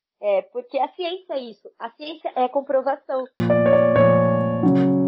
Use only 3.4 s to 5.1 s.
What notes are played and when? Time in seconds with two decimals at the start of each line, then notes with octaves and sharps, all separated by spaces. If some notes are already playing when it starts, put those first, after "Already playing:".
Already playing: A#2 F3
3.50 D5
3.66 C#5
3.73 D5
3.95 A#2 F3 C#5
4.63 C#3 F#3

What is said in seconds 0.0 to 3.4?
É, porque a ciência é isso. A ciência é comprovação.